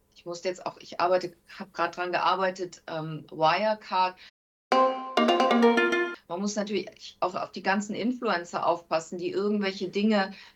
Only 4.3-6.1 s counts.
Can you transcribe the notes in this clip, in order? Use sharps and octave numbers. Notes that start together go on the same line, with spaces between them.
C4
A#3 D#4
C4 F4
C4
A#3
A#4
F4
F4